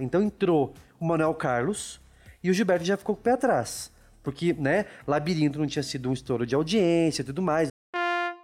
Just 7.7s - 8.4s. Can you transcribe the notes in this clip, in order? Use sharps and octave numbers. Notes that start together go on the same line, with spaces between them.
F4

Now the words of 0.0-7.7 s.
Então entrou o Manuel Carlos e o Gilberto já ficou com o pé atrás. Porque, né, Labirinto não tinha sido um estouro de audiência e tudo mais.